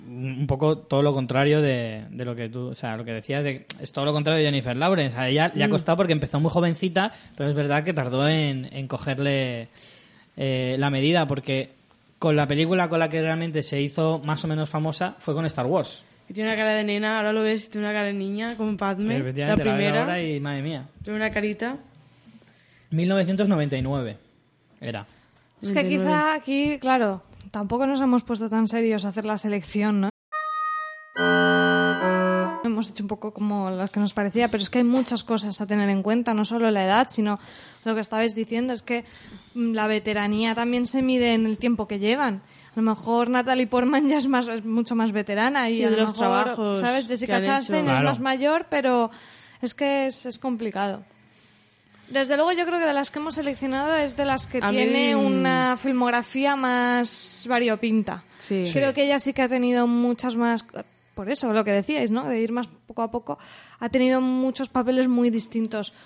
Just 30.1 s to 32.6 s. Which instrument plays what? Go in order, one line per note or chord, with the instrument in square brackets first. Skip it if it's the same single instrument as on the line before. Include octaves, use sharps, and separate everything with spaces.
[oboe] D#5
[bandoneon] F2 F#6 G6 [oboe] B5
[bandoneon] F#3 E4